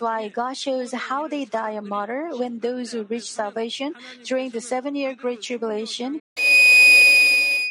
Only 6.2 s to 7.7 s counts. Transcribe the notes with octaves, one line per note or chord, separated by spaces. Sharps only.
D#7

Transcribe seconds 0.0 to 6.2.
why God shows how they die a martyr when those who reach salvation during the seven year Great Tribulation